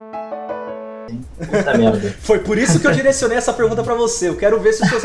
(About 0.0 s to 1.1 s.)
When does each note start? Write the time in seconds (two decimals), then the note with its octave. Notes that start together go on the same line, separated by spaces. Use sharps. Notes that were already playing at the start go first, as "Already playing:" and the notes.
Already playing: A3
0.13 E5 G#5
0.31 D5 F#5
0.49 B4 D5
0.67 C#5